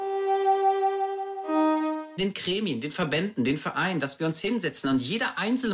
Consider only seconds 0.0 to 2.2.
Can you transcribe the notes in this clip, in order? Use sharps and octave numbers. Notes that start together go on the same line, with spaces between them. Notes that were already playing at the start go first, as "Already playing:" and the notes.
Already playing: G4
D#4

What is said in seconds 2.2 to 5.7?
den Gremien, den Verbänden, den Vereinen, dass wir uns hinsetzen und jeder Einzelne